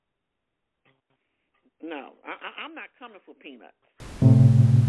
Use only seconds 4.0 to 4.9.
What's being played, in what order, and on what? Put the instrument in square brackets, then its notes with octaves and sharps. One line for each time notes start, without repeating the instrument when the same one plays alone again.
[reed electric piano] A2 C3